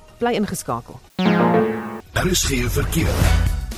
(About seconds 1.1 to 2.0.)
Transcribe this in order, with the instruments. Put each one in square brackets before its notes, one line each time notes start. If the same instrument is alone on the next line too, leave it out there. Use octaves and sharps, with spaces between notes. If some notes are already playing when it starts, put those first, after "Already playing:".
[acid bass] F#3
[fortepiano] G#2 G#3 [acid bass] F3
[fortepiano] A#2 A#3
A2 A3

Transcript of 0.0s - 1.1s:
Bly ingeskakel.